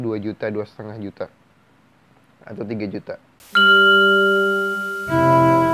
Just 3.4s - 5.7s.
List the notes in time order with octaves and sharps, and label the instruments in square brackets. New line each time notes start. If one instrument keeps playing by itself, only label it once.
[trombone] G3 [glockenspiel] F6 F#7
[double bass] F1 E4 [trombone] C3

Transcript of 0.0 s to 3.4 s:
2 juta, dua setengah juta atau 3 juta.